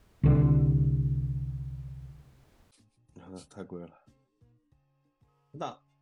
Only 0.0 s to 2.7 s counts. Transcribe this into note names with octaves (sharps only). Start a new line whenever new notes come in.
C2 D3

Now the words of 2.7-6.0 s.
太贵了。那